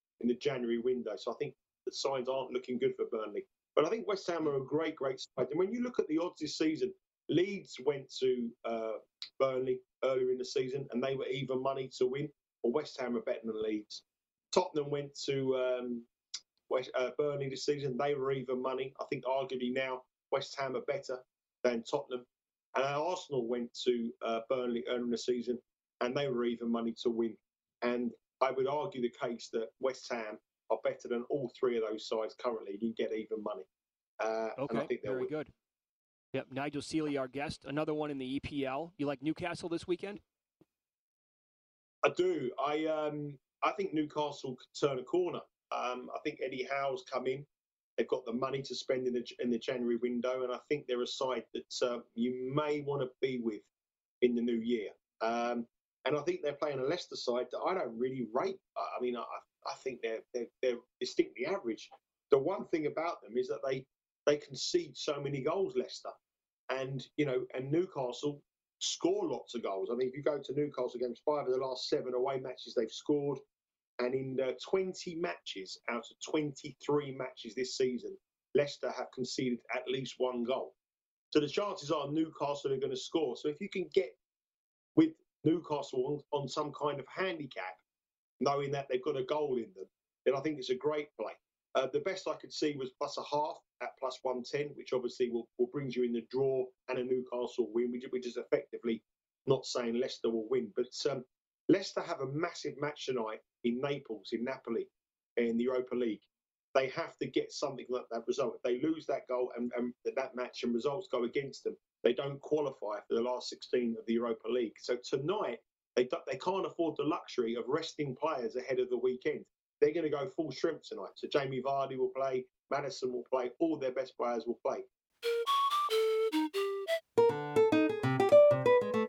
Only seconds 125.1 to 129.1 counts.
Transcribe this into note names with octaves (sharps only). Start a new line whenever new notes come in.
A#4
C#6
D6
A4
D#4
G4
E5
A#4
D3
A4
D#4
G#4
C3
G4
D5
C3
B4
G#3
A3